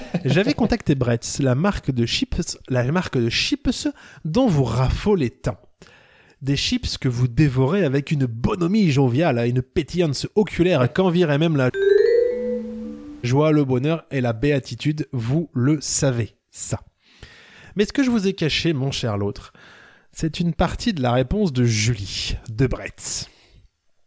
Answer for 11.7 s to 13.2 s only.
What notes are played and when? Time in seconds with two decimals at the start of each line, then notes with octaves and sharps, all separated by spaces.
11.74 G4
11.82 G#4
11.89 A4
11.98 A#4
12.05 F4 B4
12.31 A3
12.58 A3
12.83 D4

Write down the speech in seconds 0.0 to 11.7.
J'avais contacté Bretz, la marque de chips, la marque de chips dont vous raffolez tant. Des chips que vous dévorez avec une bonhomie joviale, une pétillance oculaire qu'envirait même la